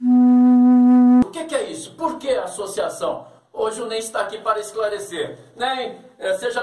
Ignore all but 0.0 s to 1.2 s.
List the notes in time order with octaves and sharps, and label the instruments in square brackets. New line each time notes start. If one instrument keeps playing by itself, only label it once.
[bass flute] B3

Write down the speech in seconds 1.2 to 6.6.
O que, que é isso? Por que associação? Hoje o NEM está aqui para esclarecer. NEM, eh, seja